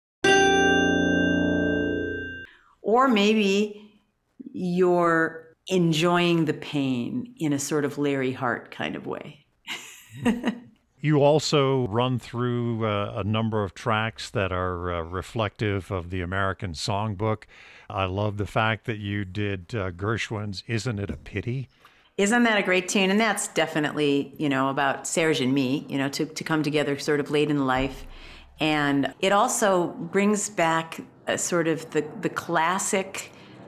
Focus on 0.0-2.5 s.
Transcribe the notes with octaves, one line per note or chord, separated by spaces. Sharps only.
A#1 F2 G4 G5 G6 F7